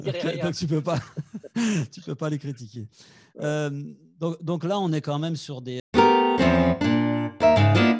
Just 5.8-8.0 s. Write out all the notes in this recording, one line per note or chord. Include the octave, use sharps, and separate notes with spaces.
A3 B3 G4 A#4
E2 F3 C4 C#4
A#2 D4
D#2 A#4 E5
G#2 C#3
A#3 B3 D4 E4 F4 D#5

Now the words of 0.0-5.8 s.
dirai rien. donc tu ne peux, pas, tu peux pas les critiquer. Donc, donc, là, on est quand même sur des,